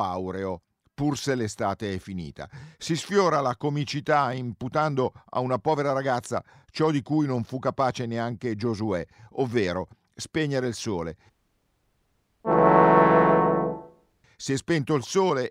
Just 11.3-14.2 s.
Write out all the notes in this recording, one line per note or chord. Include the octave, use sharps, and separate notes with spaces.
C#2 E3 F#3 A3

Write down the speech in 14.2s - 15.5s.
Si è spento il sole